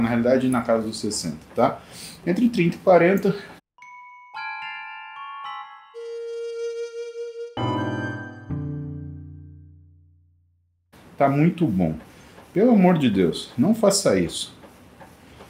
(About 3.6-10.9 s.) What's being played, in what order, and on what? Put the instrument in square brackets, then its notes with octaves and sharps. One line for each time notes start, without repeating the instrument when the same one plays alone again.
[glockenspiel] B5 C#7
G#5 A5 C6 F6 G#6 D7
G#6 A6 C7 E7 F7
C#6
G#5 C6 E6 B6 F#7
[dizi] A#4
[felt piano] G#2 D4 E4 [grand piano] B2 G5 F#7 [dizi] B5
[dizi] G6
[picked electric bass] F2 D3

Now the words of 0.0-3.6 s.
Na realidade, na casa dos 60, tá? Entre 30 e 40